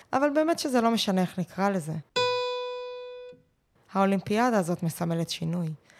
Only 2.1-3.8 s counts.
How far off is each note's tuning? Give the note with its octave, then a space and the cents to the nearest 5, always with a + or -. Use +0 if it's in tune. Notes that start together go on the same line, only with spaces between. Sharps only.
B4 +5